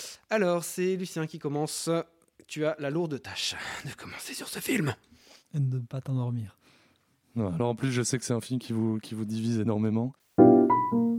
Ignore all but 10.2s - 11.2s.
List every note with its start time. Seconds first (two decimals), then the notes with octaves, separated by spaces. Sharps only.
10.38 B3 D4 E4 F4 G4
10.70 B5
10.92 A#3